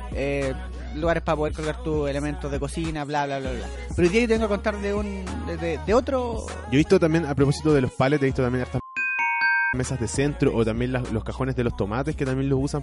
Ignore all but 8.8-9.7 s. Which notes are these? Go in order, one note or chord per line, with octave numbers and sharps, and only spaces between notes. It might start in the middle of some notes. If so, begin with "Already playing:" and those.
Already playing: C6
G6 D#7
A#5 C#7
A#5 G6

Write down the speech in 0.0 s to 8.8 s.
eh, lugares para poder colgar tus elementos de cocina, bla, bla, bla, bla. Pero hoy día tengo que contar de un de otro Yo he visto también, a propósito de los palets, he visto también estas